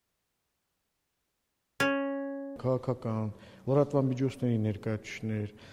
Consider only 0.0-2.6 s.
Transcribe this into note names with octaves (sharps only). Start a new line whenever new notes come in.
C#4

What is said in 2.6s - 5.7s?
քաղաքական, լրատվամիջոցների ներկայացուցիչներ,